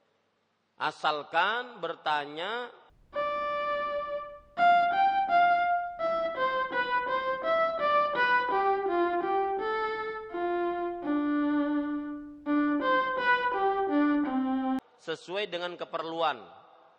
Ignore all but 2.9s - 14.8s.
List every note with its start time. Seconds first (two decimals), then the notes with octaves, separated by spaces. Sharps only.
3.15 D5
4.59 F5
4.94 G5
5.30 F5
6.01 E5
6.38 C5
6.73 B4
7.09 C5
7.45 E5
7.81 D5
8.17 B4
8.52 G4
8.89 F4
9.24 G4
9.60 A4
10.32 F4
11.04 D4
12.47 D4
12.83 C5
13.19 B4
13.55 G4
13.90 D4
14.26 C4